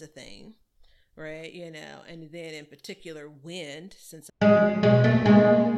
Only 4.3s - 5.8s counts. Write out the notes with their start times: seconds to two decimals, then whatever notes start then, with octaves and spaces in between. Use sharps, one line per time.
4.41 F#3 G#3
4.63 F#3
4.83 B2 G#3
5.04 A3 A#3
5.26 G#3 A#3
5.47 A#3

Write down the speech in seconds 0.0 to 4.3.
a thing, right? You know, and then in particular wind, since